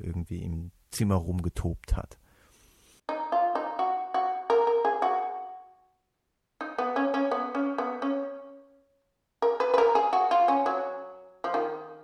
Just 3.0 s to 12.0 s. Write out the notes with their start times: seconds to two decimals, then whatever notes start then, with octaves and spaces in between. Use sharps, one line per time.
3.09 D#4
3.32 F4
3.55 D#4
3.79 F#4
4.14 F#4
4.50 A#4
4.67 A#4
4.85 G#4
5.02 F#4
6.61 D#4
6.78 B3
6.96 C#4
7.14 C#4
7.31 B3
7.55 C#4
7.78 B3
8.02 C#4
9.42 A#4
9.60 B4
9.74 B4
9.78 A#4
9.95 G#4
10.13 F#4
10.31 F4
10.48 C#4
10.66 F#3
11.44 F3
11.54 D#3